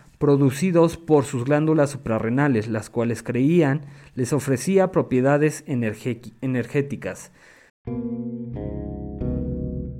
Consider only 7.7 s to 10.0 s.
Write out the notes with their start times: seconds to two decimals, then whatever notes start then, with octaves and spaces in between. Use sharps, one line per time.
7.87 B2 A#3
8.52 F1 C#2 G#2
9.21 F1 C#2 B2 D#3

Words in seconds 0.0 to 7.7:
producidos por sus glándulas suprarrenales, las cuales creían les ofrecía propiedades energéticas.